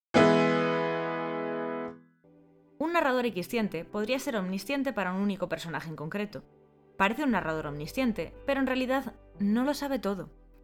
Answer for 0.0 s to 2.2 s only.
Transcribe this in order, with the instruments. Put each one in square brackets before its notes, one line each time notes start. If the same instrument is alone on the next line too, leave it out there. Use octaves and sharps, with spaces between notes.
[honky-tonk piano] E3 G#3 B3 E4